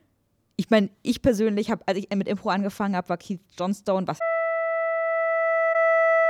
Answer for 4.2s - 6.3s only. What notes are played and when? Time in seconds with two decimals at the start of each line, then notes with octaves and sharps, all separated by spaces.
4.21 E5
5.75 E5